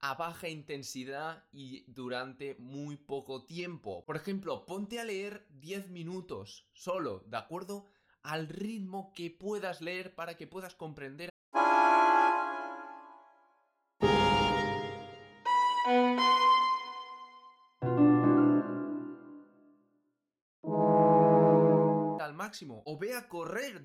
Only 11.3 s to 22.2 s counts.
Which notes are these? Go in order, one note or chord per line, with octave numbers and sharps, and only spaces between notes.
C#4 D4 E4 F4 G#4 G#5
G1 C2 G#2 G4 G#4 A#4 F5
B5
B3
C6
B2 F4
D4
G#3 C4 E4 F#4
F6
D#3 E3 G#3 D#4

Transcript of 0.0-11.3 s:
a baja intensidad y durante muy poco tiempo. Por ejemplo, ponte a leer 10 minutos solo, ¿de acuerdo? al ritmo que puedas leer para que puedas comprender